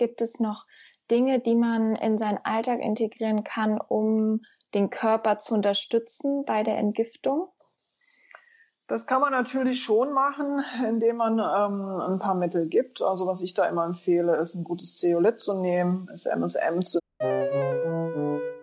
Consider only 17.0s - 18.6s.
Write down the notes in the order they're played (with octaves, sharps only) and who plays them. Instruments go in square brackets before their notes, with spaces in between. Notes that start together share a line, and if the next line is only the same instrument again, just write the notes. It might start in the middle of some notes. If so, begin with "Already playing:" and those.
[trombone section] C3 [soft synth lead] D#5
[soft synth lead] D5
C#5
[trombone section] C#3 [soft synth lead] C#5
[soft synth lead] C5
B4
[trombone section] E3
D3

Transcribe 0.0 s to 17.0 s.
Gibt es noch Dinge, die man in seinen Alltag integrieren kann, um den Körper zu unterstützen bei der Entgiftung? Das kann man natürlich schon machen, indem man ähm, ein paar Mittel gibt. Also was ich da immer empfehle, ist ein gutes Zeolit zu nehmen, ist MSM zu